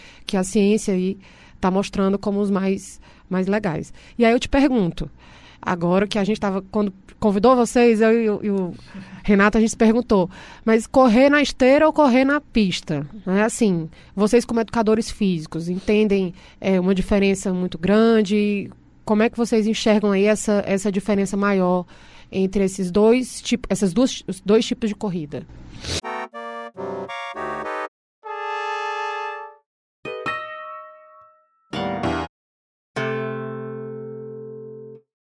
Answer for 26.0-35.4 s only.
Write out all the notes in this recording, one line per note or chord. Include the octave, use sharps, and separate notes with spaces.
A3 B3 F#4 A4 G5 A#5
A#3 D5
G2 C3 F#3 G3
C#5 F5 A#5 C#6 D6
D2 A3 D#4 F#4 G4 C#5
D#4 G4 A4 B4 C#5 D#5
G#4 A4 D5 A5
G4 A4 B4 D#5
D#5 C#6 E6 A#6
D#2 A2 G3 B3 A#4 F5 F#5
E2 D4 G4 E5
C3 A3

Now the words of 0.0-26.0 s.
Que a ciência aí está mostrando como os mais, mais legais. E aí eu te pergunto, agora que a gente estava, quando convidou vocês, eu e, o Renato, a gente se perguntou, mas correr na esteira ou correr na pista? É assim, vocês como educadores físicos entendem é, uma diferença muito grande? Como é que vocês enxergam aí essa, essa diferença maior entre esses dois tipos, essas duas, dois tipos de corrida?